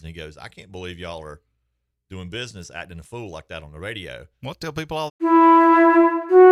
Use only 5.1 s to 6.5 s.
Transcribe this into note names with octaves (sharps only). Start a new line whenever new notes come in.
E4
F#4